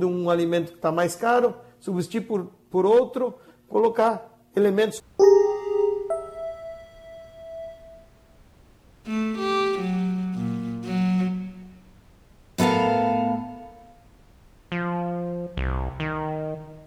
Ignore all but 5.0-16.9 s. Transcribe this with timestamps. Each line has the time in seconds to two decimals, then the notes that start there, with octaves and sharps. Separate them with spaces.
5.19 G4 G#4 A#5
6.10 E5
9.07 A3
9.38 G4
9.79 F#3
10.34 A#2
10.84 F#3
12.58 A2 B3 A4 A#4 F5
14.72 F3
15.57 C2
16.00 D#3